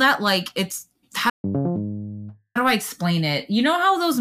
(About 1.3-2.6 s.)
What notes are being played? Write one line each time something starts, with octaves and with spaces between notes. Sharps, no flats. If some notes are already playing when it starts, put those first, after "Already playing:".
G2
C#3
F3
G#2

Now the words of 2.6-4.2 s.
do I explain it? You know how those